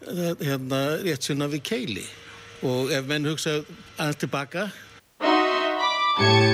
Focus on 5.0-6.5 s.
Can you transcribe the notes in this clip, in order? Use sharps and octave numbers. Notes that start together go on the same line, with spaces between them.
D#4 F#4 E5 C6
B5 D6
A2 G4 A5 G#6 C#7